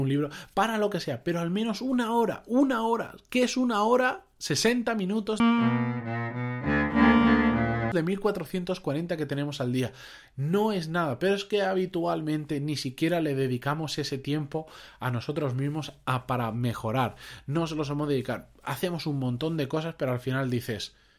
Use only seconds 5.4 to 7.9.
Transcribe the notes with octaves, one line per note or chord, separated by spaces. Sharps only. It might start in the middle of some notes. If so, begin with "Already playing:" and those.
Already playing: A#3
B2
A#2
B2
D2 D3
D2 D3 A#3
D2 D3
A#2